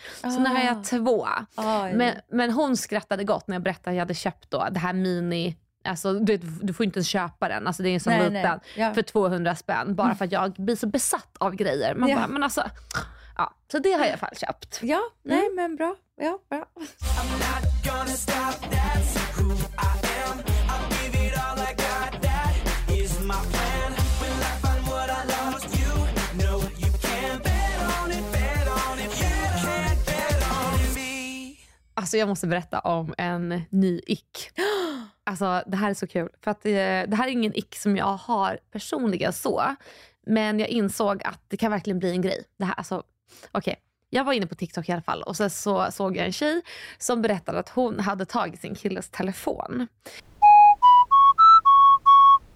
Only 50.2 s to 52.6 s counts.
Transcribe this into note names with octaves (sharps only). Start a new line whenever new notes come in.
G#5
B5
C#6
E6
C#6
C#6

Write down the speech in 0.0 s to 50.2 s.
Så nu har jag två. Oj. Men, men hon skrattade gott när jag berättade att jag hade köpt då det här mini Alltså, du, vet, du får inte ens köpa den, alltså, det är en sån Nej, liten, nej. Ja. för 200 spänn. Bara för att jag blir så besatt av grejer. Man Ja. bara, men alltså, ja. Så det har jag i alla fall köpt. Ja, nej Mm. men bra. Ja, bra. Alltså jag måste berätta om en ny ick. Alltså det här är så kul. För att det, det här är ingen ick som jag har personligen så. Men jag insåg att det kan verkligen bli en grej. Det här, alltså, okej. Jag var inne på TikTok i alla fall och sen så såg jag en tjej som berättade att hon hade tagit sin killes telefon.